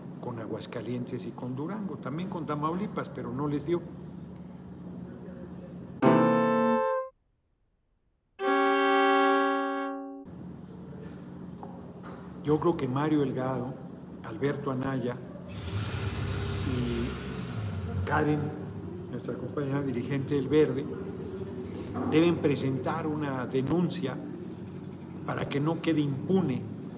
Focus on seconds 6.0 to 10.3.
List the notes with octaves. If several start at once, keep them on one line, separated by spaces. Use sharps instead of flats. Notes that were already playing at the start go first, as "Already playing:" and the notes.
C3 D#3 E3 A#3 A4 C5
C#4 G4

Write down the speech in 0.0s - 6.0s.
con Aguascalientes y con Durango, también con Tamaulipas, pero no les dio.